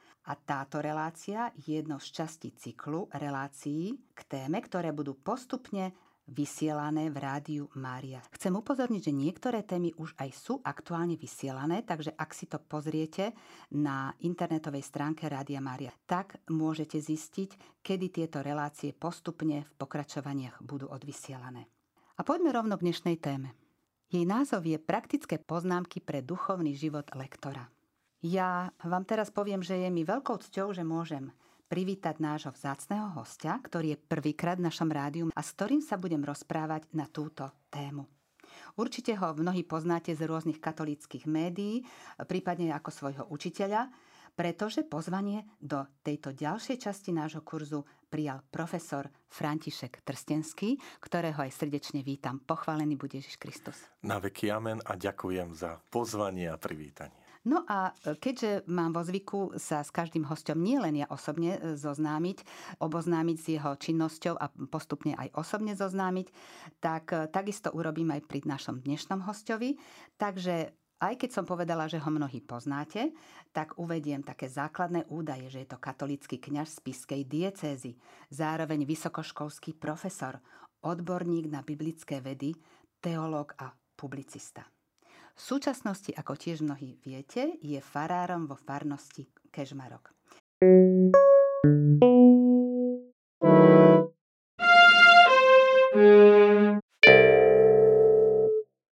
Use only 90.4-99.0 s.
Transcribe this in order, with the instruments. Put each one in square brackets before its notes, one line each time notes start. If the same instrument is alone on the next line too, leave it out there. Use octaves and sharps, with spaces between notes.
[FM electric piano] F#3
C#5
D3
B3
[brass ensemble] D#3 F#3 A3 E4 B4
[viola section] F5
C5
G#3
[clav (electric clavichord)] C2 D5 [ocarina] A4